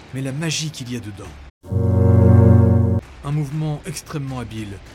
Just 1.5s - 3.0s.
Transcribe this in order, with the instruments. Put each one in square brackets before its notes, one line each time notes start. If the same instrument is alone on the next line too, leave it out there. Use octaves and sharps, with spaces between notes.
[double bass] F#2 A#2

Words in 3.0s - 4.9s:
Un mouvement extrêmement habile,